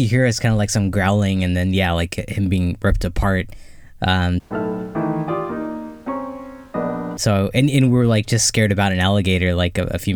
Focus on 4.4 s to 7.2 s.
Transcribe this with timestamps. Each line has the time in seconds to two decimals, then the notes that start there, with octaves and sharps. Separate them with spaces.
4.51 B1 A2 A4 E5 F6
4.95 D#3 E3 A3 D#4 E4
5.28 F4 G4 D5 G5 D#6
5.49 A#3 D#4
6.06 C4 C#4 A#5 C#6
6.74 A#1 B3 D4 D#5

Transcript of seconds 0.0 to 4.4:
you hear is kind of like some growling, and then yeah, like him being ripped apart. Um.